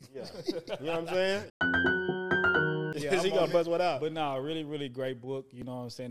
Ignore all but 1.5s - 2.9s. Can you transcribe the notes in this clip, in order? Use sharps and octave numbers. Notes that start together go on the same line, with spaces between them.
F2 F#6
G6
F#3 F#6
F#3
F#3 G6
F6
D#3 F#6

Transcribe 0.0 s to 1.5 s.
Yeah. You know what I'm saying?